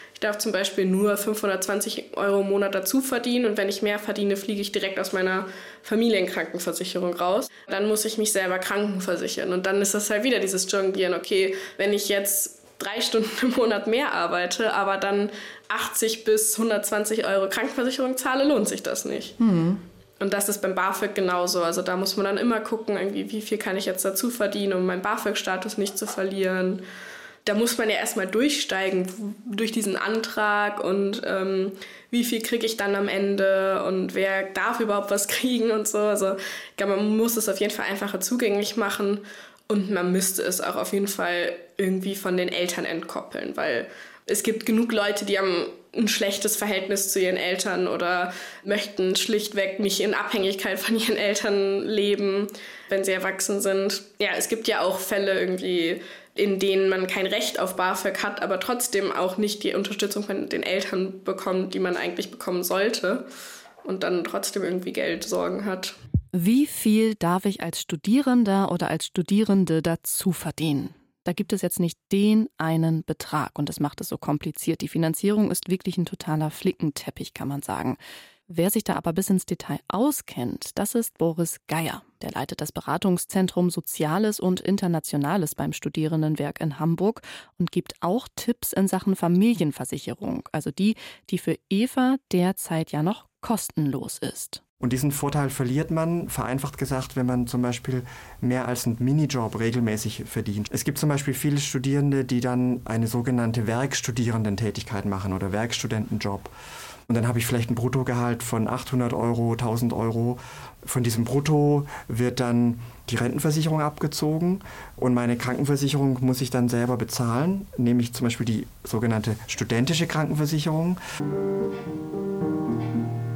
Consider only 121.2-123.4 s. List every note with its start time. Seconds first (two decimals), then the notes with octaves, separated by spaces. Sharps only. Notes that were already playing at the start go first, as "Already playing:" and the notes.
Already playing: D3 G3 A#3
121.32 G3
121.59 A#3
121.86 D#3
122.13 G3
122.41 D#3
122.68 A#2
122.95 A#2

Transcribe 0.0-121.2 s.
Ich darf zum Beispiel nur 520 Euro im Monat dazu verdienen und wenn ich mehr verdiene, fliege ich direkt aus meiner Familienkrankenversicherung raus. Dann muss ich mich selber krankenversichern und dann ist das halt wieder dieses Jonglieren. Okay, wenn ich jetzt drei Stunden im Monat mehr arbeite, aber dann 80 bis 120 Euro Krankenversicherung zahle, lohnt sich das nicht. Mhm. Und das ist beim BAföG genauso. Also da muss man dann immer gucken, irgendwie, wie viel kann ich jetzt dazu verdienen, um meinen BAföG-Status nicht zu verlieren. Da muss man ja erstmal durchsteigen durch diesen Antrag und ähm, wie viel kriege ich dann am Ende und wer darf überhaupt was kriegen und so. Also ich glaube, man muss es auf jeden Fall einfacher zugänglich machen und man müsste es auch auf jeden Fall irgendwie von den Eltern entkoppeln, weil es gibt genug Leute, die haben ein schlechtes Verhältnis zu ihren Eltern oder möchten schlichtweg nicht in Abhängigkeit von ihren Eltern leben, wenn sie erwachsen sind. Ja, es gibt ja auch Fälle irgendwie, in denen man kein Recht auf BAföG hat, aber trotzdem auch nicht die Unterstützung von den Eltern bekommt, die man eigentlich bekommen sollte und dann trotzdem irgendwie Geld sorgen hat. Wie viel darf ich als Studierender oder als Studierende dazu verdienen? Da gibt es jetzt nicht den einen Betrag und das macht es so kompliziert. Die Finanzierung ist wirklich ein totaler Flickenteppich, kann man sagen. Wer sich da aber bis ins Detail auskennt, das ist Boris Geier. Der leitet das Beratungszentrum Soziales und Internationales beim Studierendenwerk in Hamburg und gibt auch Tipps in Sachen Familienversicherung, also die, die für Eva derzeit ja noch kostenlos ist. Und diesen Vorteil verliert man, vereinfacht gesagt, wenn man zum Beispiel mehr als einen Minijob regelmäßig verdient. Es gibt zum Beispiel viele Studierende, die dann eine sogenannte Werkstudierendentätigkeit machen oder Werkstudentenjob. Und dann habe ich vielleicht ein Bruttogehalt von 800 Euro, 1000 Euro. Von diesem Brutto wird dann die Rentenversicherung abgezogen und meine Krankenversicherung muss ich dann selber bezahlen, nämlich zum Beispiel die sogenannte studentische Krankenversicherung